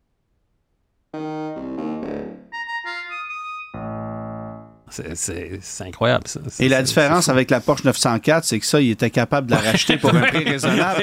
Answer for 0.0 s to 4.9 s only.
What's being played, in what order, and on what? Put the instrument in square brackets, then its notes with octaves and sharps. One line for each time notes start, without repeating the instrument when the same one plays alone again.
[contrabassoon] D#3
C2
D#2
D1
[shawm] A#5
A#5
F4
D#6
D#6
[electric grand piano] A1